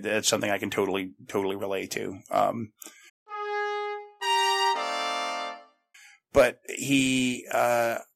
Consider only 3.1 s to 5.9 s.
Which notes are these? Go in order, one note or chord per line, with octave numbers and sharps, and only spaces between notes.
G#4
G4 A#5
A3 C4 D#4 A4 D5 F5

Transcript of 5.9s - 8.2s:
but he, uh,